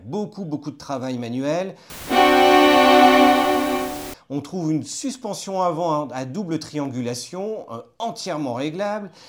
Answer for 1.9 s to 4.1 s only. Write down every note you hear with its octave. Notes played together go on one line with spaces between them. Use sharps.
C4 D4 F#4 F#5 G5